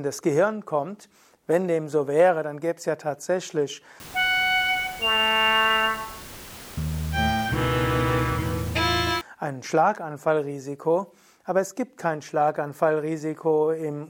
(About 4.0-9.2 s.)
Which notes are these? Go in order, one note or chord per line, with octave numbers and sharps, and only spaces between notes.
F#5
A3 F7
D#2
A2 G5
C#2 G#2 B2 D#3 E3
E2 A2
E4 F4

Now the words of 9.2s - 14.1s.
ein Schlaganfallrisiko. Aber es gibt kein Schlaganfallrisiko in